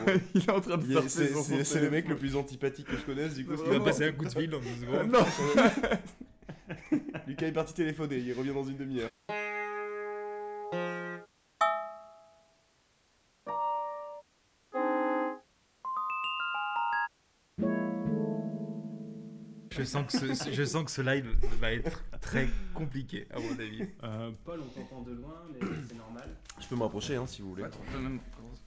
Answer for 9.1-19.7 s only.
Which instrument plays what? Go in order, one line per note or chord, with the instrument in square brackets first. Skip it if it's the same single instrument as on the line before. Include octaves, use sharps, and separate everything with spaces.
[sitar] G#3
F3
[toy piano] E5 G#5 C#6 D#6 E6
[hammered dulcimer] D5 A#5
[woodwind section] C4 D4 D#4 G#4
[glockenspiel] C6
D#6
E7
F7
F6
G#5
A#5
G#6
[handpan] F3 G#3 A#3 E4 C#5
D#3 G#3 A3